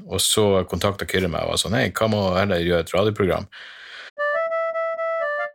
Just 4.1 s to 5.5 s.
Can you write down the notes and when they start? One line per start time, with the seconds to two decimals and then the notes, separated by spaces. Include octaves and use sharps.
4.19 D5
4.34 E5
4.50 E5
4.74 E5
4.97 E5
5.20 D5
5.39 F5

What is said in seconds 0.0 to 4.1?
Og så kontakta Kyrre meg og var sånn Hei, hva må jeg gjøre et radioprogram?